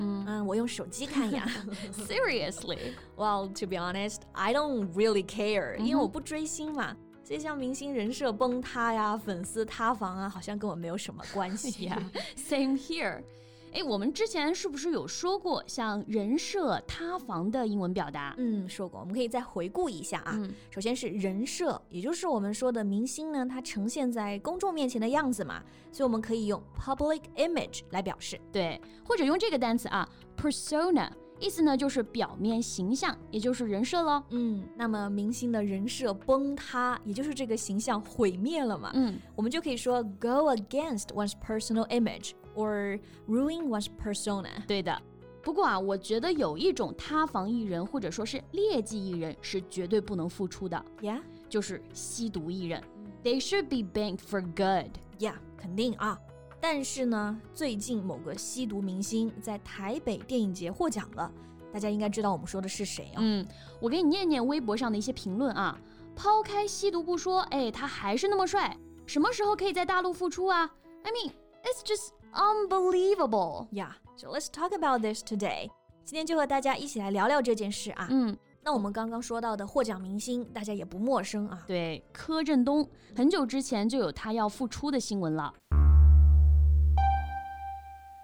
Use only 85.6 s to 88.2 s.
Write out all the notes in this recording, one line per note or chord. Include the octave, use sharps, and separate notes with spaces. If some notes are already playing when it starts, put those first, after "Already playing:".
D2
G5